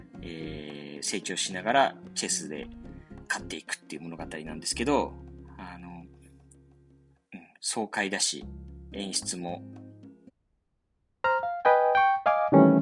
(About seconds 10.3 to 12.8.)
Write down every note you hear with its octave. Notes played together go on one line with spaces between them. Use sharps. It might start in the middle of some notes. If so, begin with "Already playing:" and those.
C5 A#5 F6
F5
B4 D#5 G5 G#5
G5 C#6
D#5 F5 G#5 D6
C3 D#3 E3 G3 A3 C#4